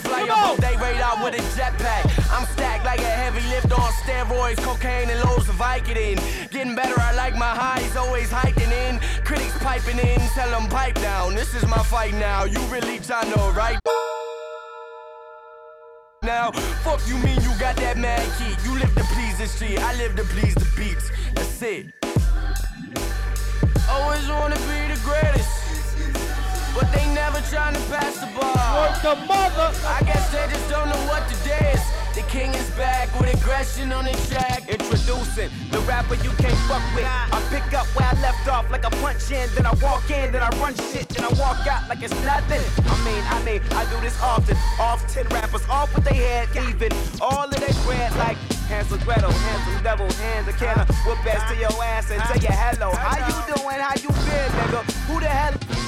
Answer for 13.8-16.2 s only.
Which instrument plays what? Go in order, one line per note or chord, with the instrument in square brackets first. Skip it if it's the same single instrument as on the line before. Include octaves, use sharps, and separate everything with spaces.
[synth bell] A#4 D#5 A5 B5 E6 F6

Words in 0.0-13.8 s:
fly above they radar with a jetpack. I'm stacked like a heavy lift on steroids, cocaine and loads of Vicodin. Getting better, I like my highs, always hiking in. Critics piping in, tell them pipe down. This is my fight now. You really tryna know right